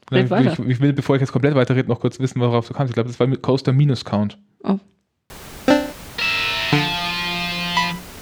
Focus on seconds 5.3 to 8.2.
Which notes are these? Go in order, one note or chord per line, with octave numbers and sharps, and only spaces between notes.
C4 D4
A#4 E5
D3 F3
B5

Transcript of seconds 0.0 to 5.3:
Leg ich, weiter. Ich, ich will, bevor ich jetzt komplett weiterrede, noch kurz wissen, worauf du kamst. Ich glaube, das war mit Coaster Minus Count.